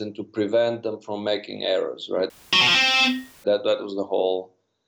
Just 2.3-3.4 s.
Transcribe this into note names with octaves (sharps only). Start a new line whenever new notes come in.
F#3
B2
F3
C4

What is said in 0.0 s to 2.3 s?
and to prevent them from making errors, right?